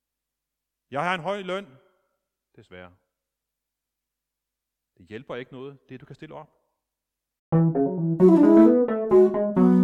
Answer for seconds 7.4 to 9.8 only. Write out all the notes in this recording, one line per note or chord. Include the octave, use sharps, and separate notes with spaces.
E3
C#3
F#3
E3
F#3 F#4
E4
D4
G#3 E4
A3
B3
A3
G#3 F#4
G#3
F#3 B3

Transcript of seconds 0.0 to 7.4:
Jeg har en høj løn. Desværre. Det hjælper ikke noget, det du kan stille op.